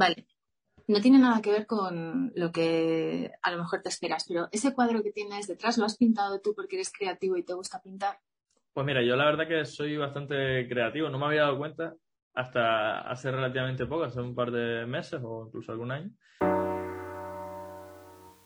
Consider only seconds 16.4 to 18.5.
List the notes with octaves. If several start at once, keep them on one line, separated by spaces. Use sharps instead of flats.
F#2 F#3 D4 D#4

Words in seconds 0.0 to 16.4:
Vale no tiene nada que ver con lo que a lo mejor te esperas, pero ese cuadro que tienes detrás, ¿lo has pintado tú porque eres creativo y te gusta pintar? Pues mira, yo la verdad que soy bastante creativo, no me había dado cuenta hasta hace relativamente poco, hace un par de meses o incluso algún año,